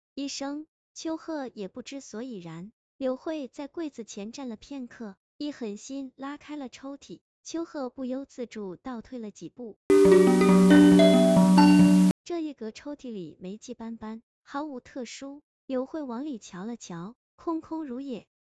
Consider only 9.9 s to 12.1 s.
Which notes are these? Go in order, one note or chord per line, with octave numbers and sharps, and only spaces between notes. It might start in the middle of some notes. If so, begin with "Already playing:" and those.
Already playing: D4 G4
F#3
F#4
B3
G4
F#3
D4 D5
F#3
E5
B3
F#3
D4 A5
F#3